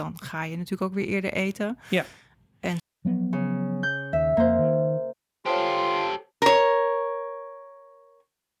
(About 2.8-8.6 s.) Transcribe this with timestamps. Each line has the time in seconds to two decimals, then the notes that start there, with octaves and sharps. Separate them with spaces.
3.05 F3 F#3 B3
3.33 C#3
3.83 G6
4.13 D#2 E5
4.37 F2 A#3 C5
4.59 D#3
5.46 F4 G4 A4 C5 C#5 C6
6.42 A#4 C#5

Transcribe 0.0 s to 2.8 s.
dan ga je natuurlijk ook weer eerder eten. Ja. En